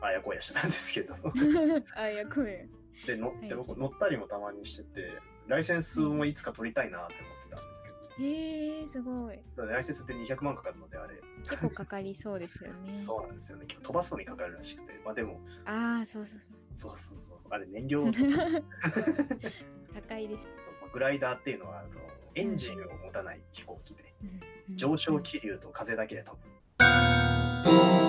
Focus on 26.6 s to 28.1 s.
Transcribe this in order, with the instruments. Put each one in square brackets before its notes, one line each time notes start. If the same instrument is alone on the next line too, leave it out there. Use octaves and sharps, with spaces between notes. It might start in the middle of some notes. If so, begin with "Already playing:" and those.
[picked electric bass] D#2 A#2 [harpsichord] B3 F5 C#6 [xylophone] F#6 G6 C#7
[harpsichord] C3 D#3 A#5 [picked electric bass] F3 F#3 [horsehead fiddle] E4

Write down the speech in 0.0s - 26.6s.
あやこやしてたんですけど、あ、いや、ごめん。で、乗って、僕乗ったりもたまにしてて、ライセンスもいつか取りたいなって思ってたんですけど、へえ、すごい。ライセンスって200万かかるので、あれ。結構かかりそうですよね。そうなんですよね。結構飛ばすのにかかるらしくて。まあでも、ああ、そうそうそう。そうそうそうそう。あれ燃料そう、高いです。まあグライダーっていうのは、あの、エンジンを持たない飛行機で、うん上昇気流と風だけで飛ぶ。